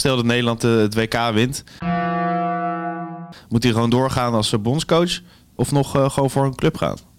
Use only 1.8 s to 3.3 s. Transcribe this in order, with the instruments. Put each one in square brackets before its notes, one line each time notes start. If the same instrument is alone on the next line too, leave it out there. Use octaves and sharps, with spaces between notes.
[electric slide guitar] E3 [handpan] F3 [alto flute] F5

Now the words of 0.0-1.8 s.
Stel dat Nederland eh, het WK wint,